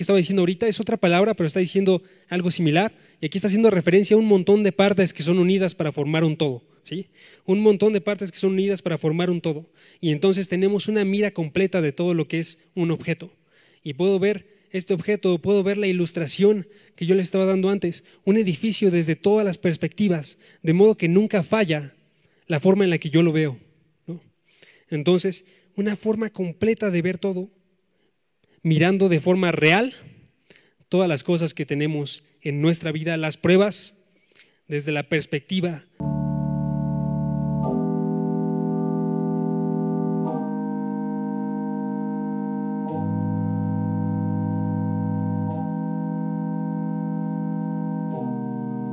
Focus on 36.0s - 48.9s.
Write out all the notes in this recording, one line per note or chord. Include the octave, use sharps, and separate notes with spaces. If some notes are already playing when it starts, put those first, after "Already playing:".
Already playing: D2 D3 F#3 A3 D4
E3 G#3 B3 D4 G4
D#3 G#3 C4 D#4
G#2 E3 G#3 C4 D#4
E3 G#3 C4 D#4
C3 D#3 G#3 B3 D#4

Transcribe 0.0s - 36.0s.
estaba diciendo ahorita, es otra palabra, pero está diciendo algo similar, y aquí está haciendo referencia a un montón de partes que son unidas para formar un todo. Un montón de partes que son unidas para formar un todo. Y entonces tenemos una mira completa de todo lo que es un objeto. Y puedo ver este objeto, puedo ver la ilustración que yo le estaba dando antes, un edificio desde todas las perspectivas, de modo que nunca falla la forma en la que yo lo veo. Entonces, una forma completa de ver todo, mirando de forma real todas las cosas que tenemos en nuestra vida, las pruebas, desde la perspectiva